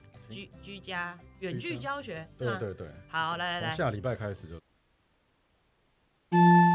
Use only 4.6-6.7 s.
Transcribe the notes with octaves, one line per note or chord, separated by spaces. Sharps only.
F3 A5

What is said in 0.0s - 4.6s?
居居家远距教学是吗？对对对。好，来来来，下礼拜开始就是。